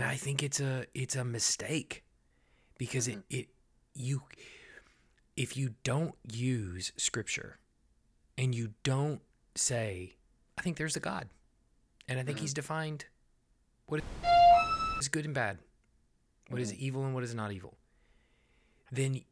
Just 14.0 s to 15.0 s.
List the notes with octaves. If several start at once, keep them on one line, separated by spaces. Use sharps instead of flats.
F5
E6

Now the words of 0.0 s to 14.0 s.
mm. I think it's a it's a mistake because it mm-hmm. it you if you don't use scripture and you don't say I think there's a God and I think he's mm-hmm. defined what